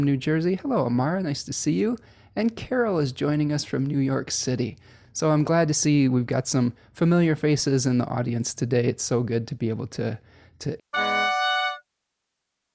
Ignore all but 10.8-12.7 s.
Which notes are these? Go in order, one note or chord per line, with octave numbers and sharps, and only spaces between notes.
G#2 G#3 B3 D5 F#5